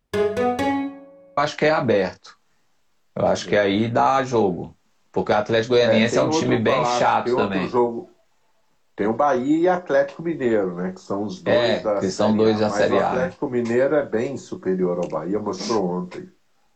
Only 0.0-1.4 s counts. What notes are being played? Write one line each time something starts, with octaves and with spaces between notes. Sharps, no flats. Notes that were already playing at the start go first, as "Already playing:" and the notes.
G#3
B3
C#4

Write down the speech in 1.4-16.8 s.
acho que é aberto. Eu acho que aí dá jogo. Porque o Atlético Goianiense é, é um time bem chato também. Jogo. Tem o Bahia e Atlético Mineiro, né? Que são os dois é, da que são dois da Série A. O Atlético Mineiro é bem superior ao Bahia, mostrou ontem.